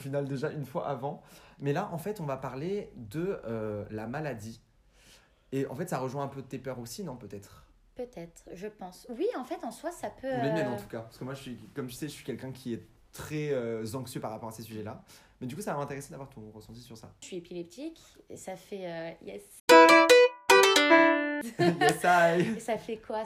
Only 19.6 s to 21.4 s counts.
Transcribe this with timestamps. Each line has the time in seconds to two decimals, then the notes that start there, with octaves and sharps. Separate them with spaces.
19.69 E4 B4
19.89 D5
20.10 B4
20.50 G4 B4
20.63 A4
20.76 D4
20.90 E4